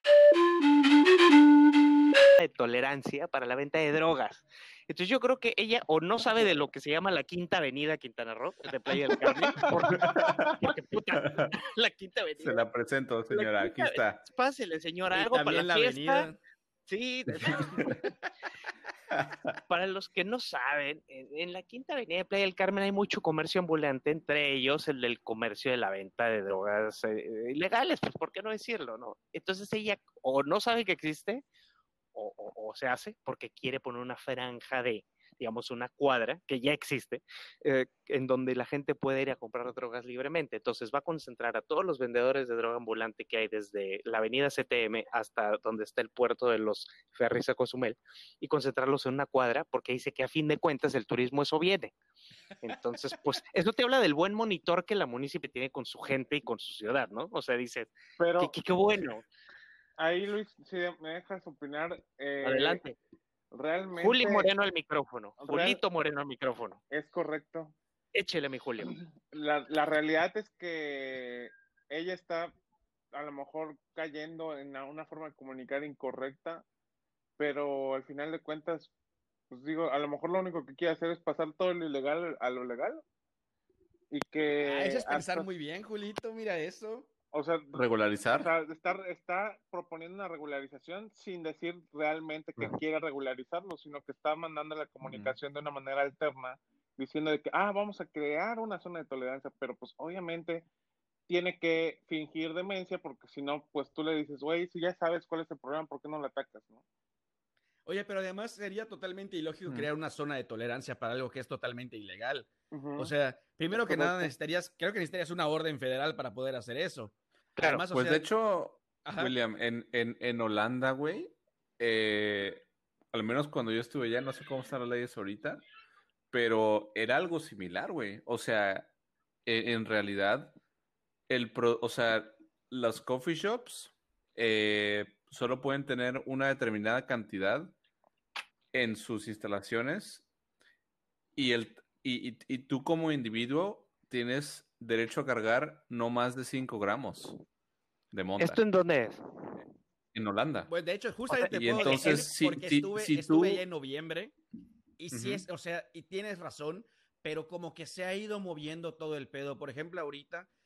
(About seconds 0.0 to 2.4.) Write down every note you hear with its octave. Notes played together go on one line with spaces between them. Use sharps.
D5
F4
D4
C#4
D4
F#4
F4
D4
D4
C#5